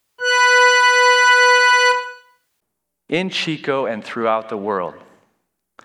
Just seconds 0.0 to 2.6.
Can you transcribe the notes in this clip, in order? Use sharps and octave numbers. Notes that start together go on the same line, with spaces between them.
B4 F#6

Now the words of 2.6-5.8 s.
in Chico and throughout the world.